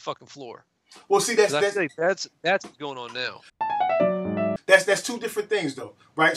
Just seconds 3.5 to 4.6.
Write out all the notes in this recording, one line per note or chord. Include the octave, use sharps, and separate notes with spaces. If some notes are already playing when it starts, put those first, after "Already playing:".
A5
G#5
F#5
E5
F#3 D5
G#2
E5